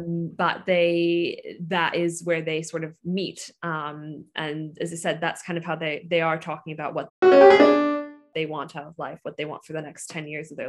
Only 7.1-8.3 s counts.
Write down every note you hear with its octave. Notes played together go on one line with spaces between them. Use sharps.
F#4
C#4
G4
G#4
D4